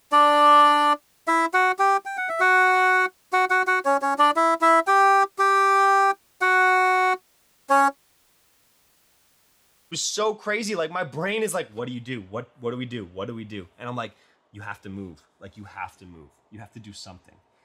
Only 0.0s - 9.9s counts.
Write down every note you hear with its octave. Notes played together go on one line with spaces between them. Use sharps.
D4 D5
E4 E5
F#4 F#5
G4 G5
G5
F#5
E5
F#4 F#5
F#4 F#5
F#4 F#5
F#4 F#5
C#4 C#5
C#4 C#5
D4 D5
E4 E5
E4 E5
G4 G5
G4 G5
F#4 F#5
C#4 C#5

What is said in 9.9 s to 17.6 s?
was so crazy. Like my brain is like, what do you do? What what do we do? What do we do? And I'm like, you have to move. Like you have to move. You have to do something.